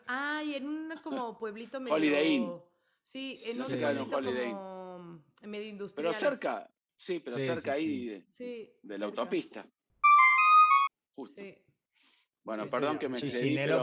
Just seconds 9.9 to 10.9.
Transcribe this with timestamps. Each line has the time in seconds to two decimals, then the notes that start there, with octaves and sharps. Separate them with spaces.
10.04 D6
10.18 C6
10.38 D#6
10.70 C#6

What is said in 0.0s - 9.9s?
Ay, en un como pueblito medio... Holiday Inn. Sí, en un pueblito como medio industrial. Pero cerca, sí, pero cerca ahí de, la autopista,